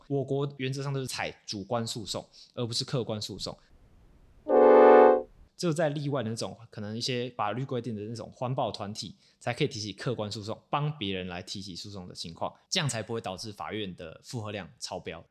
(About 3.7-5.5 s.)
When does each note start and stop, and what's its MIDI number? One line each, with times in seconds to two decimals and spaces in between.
4.49 5.17 59
4.49 5.17 62
4.49 5.17 66
4.49 5.17 68
4.49 5.17 69
4.49 5.17 72